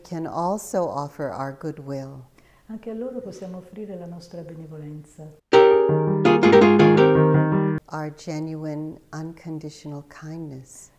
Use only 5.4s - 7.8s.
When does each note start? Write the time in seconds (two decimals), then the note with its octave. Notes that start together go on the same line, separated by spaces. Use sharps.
5.52 C#4 G4 A#4
5.71 G#4
5.89 D#3
6.07 G3
6.25 A#3 F4 G#4
6.43 G#2 F4 G#4
6.52 G4 A#4
6.61 G#2 F4 G#4
6.79 D#3 F4 G#4
6.97 C4 G4 A#4
7.15 D#3
7.34 D#3
7.52 G3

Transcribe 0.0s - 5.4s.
can also offer our goodwill, Anche a loro possiamo offrire la nostra benevolenza,